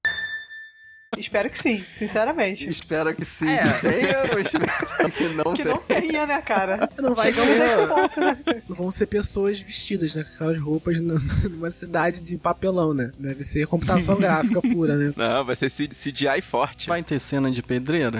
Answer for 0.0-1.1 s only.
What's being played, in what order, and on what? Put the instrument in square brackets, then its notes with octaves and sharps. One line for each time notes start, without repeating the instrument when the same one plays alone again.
[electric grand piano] A6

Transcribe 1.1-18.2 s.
espero que sim, sinceramente. Espero que sim. É. Que tenha, eu espero que não Que tenha. não tenha, né, cara? Não vai Chegamos ser- a esse ponto, né? Não vão ser pessoas vestidas, né? Com aquelas roupas numa cidade de papelão, né? Deve ser computação gráfica pura, né? Não, vai ser CGI forte. Vai ter cena de pedreira?